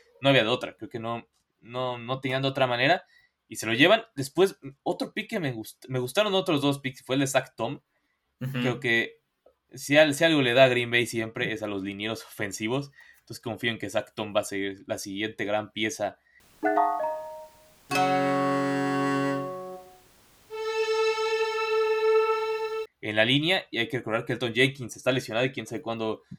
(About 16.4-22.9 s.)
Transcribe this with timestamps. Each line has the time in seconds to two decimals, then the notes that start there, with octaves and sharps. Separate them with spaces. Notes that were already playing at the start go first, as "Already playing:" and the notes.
16.63 D#4 G#4 E5 F#5 F#6 A6
16.76 F5 F#5 A5 A#5 C#6 D#6
17.00 D#5 A#5
17.91 C#3 F#3 F#4
20.48 A4 E6